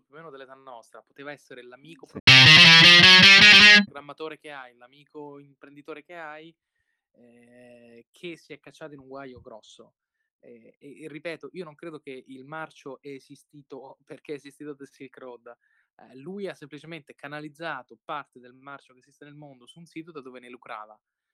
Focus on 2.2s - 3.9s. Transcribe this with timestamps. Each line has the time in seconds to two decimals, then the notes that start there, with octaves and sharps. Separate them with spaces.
2.28 C3
2.46 D#3
2.58 F3
2.66 E3
2.84 F3
3.04 F#3
3.23 G3
3.42 G#3
3.53 G3
3.61 G#3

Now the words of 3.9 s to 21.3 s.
programmatore che hai, l'amico imprenditore che hai, ehm, che si è cacciato in un guaio grosso. Ehm, e e ripeto, io non credo che il marcio è esistito perché è esistito The Silk Road. Ehm, lui ha semplicemente canalizzato parte del marcio che esiste nel mondo su un sito da dove ne lucrava.